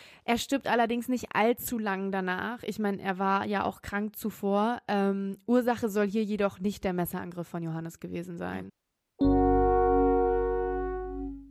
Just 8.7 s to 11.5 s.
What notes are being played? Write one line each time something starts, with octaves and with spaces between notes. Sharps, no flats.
G1 C#4 F#4 A#4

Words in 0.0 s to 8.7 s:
Er stirbt allerdings nicht allzu lang danach. Ich meine, er war ja auch krank zuvor. Ähm, Ursache soll hier jedoch nicht der Messerangriff von Johannes gewesen sein.